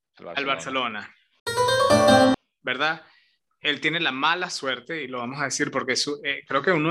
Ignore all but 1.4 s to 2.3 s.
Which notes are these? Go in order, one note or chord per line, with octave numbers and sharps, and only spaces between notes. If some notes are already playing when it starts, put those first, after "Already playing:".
A#4
B4
C5
C#5
A2 D4 D5
A2 C4 C5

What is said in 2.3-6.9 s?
¿verdad? Él tiene la mala suerte, y lo vamos a decir porque eh, creo que uno